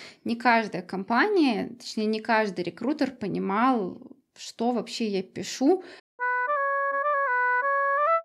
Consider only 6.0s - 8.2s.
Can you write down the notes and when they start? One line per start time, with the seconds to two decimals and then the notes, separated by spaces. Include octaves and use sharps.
6.21 B4
6.48 D5
6.56 C#5
6.92 C#5
7.04 D5
7.14 C#5
7.27 B4
7.63 C#5
7.98 D5
8.07 E5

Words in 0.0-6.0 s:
не каждая компания, точнее, не каждый рекрутер понимал, что вообще я пишу.